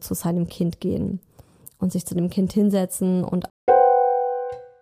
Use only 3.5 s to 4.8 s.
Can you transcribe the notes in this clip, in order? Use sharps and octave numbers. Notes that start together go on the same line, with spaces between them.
B4 C5 F#5 G5